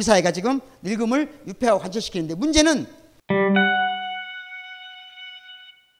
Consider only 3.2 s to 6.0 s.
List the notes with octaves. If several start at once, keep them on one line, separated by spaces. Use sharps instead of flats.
G3
F#5